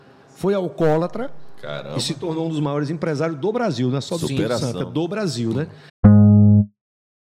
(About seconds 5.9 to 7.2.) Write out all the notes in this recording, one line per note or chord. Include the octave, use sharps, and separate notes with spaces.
G#2 G#3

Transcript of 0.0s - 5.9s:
foi alcoólatra, Caramba. e se tornou um dos maiores empresários do Brasil, não é só do Espírito. Santo, é do Brasil, né?